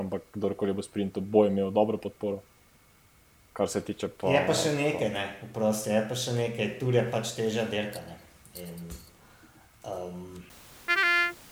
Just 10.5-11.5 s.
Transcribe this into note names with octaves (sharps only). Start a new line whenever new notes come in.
F4
G4
F4